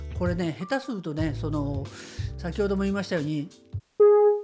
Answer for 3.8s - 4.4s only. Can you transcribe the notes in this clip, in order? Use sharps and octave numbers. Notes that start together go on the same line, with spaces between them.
G#4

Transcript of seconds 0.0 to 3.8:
これね下手するとねその先ほども言いましたように